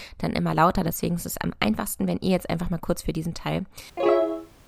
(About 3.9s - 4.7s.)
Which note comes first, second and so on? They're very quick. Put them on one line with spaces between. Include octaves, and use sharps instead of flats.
F4 C#5 G#4 E4 E5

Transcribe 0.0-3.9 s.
dann immer lauter. Deswegen ist es am einfachsten, wenn ihr jetzt einfach mal kurz für diesen Teil